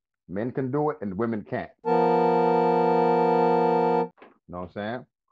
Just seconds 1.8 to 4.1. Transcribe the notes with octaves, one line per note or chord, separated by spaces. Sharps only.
F3 B3 A#4 A5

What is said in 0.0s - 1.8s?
Men can do it and women can't.